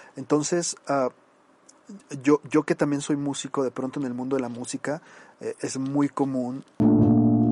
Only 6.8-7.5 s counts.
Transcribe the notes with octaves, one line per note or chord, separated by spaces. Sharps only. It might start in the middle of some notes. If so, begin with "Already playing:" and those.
Already playing: A#2 A3 D4
A#2